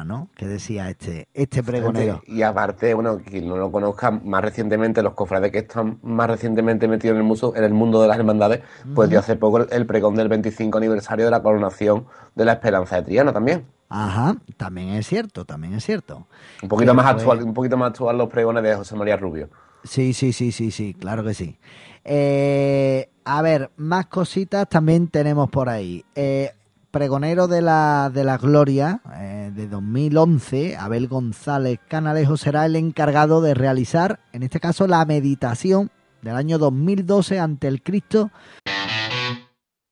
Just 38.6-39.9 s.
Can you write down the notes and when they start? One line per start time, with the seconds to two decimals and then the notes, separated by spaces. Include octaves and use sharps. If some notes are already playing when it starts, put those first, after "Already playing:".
38.67 G2
38.89 A2
39.11 B2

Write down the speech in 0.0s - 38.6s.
¿no? Que decía este, este pregonero. Y aparte, bueno, quien no lo conozca, más recientemente, los cofrades que están más recientemente metidos en el, mundo, en el mundo de las hermandades, pues dio hace poco el, pregón del 25 aniversario de la coronación de la Esperanza de Triana también. Ajá, también es cierto, también es cierto. Un poquito más actual, un poquito más actual los pregones de José María Rubio. Sí, sí, sí, sí, sí, claro que sí. Eh, a ver, más cositas también tenemos por ahí. Eh, pregonero de la, de la Gloria eh, de 2011, Abel González Canalejo, será el encargado de realizar, en este caso, la meditación del año 2012 ante el Cristo